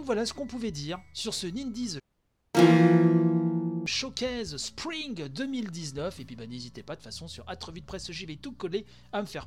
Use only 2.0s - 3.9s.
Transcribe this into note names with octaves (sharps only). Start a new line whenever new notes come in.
E3 F3 A#3